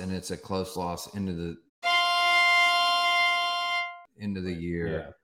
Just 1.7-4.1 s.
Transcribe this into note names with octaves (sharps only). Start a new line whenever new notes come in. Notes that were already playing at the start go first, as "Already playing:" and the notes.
F5 C6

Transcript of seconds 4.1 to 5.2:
end of the year